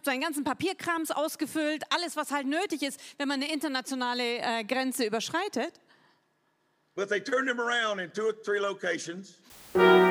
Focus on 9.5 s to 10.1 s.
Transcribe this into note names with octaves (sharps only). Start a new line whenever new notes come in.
F#3 G3 B3 E4 G4 A#4